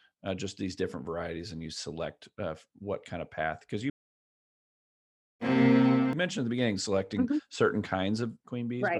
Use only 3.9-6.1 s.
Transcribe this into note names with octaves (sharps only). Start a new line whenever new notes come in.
C3 A#3 C4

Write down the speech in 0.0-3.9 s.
uh, just these different varieties and you select uh, what kind of path because you